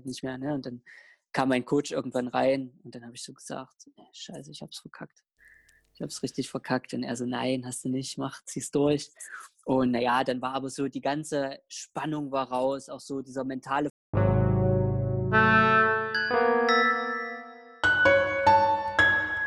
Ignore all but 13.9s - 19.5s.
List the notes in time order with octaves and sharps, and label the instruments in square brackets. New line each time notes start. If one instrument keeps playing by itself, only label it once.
[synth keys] G#1 C3 F#3
[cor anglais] A3
[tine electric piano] F#6 [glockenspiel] G#6
[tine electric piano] A#3 B3
[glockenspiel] E6 A6 B6
[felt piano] F#6
C#5
A5
G#6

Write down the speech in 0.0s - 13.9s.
nicht mehr. Ne? Und dann kam mein Coach irgendwann rein und dann habe ich so gesagt, scheiße, ich hab's verkackt ich habe es richtig verkackt. Und er so, nein, hast du nicht, mach, zieh's durch. Und naja, dann war aber so die ganze Spannung war raus, auch so dieser mentale